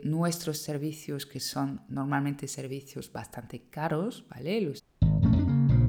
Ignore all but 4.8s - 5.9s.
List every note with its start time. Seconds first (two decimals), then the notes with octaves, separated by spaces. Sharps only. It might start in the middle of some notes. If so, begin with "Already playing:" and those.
5.02 G#1
5.22 E1 A#1 A3 C#4
5.36 F2 D4
5.47 C#3 A#3
5.69 A#1 C#3 F3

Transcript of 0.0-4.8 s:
nuestros servicios que son normalmente servicios bastante caros, ¿vale? Los